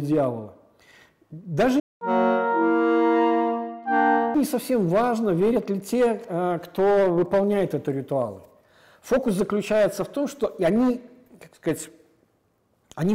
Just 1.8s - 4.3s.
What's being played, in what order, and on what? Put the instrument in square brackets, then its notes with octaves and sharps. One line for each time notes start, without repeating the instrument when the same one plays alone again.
[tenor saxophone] F#3 [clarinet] A#3 [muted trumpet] A#4
[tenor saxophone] A#3 [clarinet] E4
[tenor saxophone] A#3 [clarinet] D4 [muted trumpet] G5